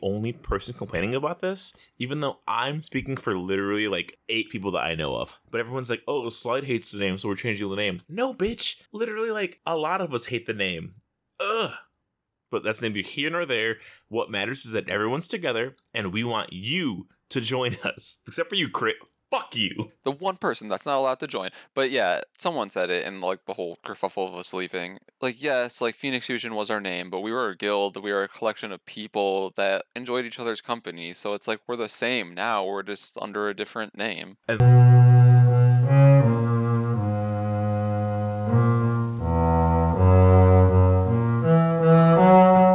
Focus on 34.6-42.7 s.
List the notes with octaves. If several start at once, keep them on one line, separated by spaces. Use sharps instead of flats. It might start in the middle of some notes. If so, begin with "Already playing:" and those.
Already playing: B2
B2
C#3
A#2
G#2
A#2
E2
F#2
F#2
A#2
E3
E3
F#3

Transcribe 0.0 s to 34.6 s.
only person complaining about this, even though I'm speaking for literally like eight people that I know of. But everyone's like, oh, Slide hates the name, so we're changing the name. No, bitch. Literally, like, a lot of us hate the name. Ugh. But that's neither here nor there. What matters is that everyone's together and we want you to join us. Except for you, Crit. Fuck you. The one person that's not allowed to join. But yeah, someone said it in like the whole kerfuffle of us leaving. Like, yes, like Phoenix Fusion was our name, but we were a guild. We were a collection of people that enjoyed each other's company. So it's like we're the same now. We're just under a different name. And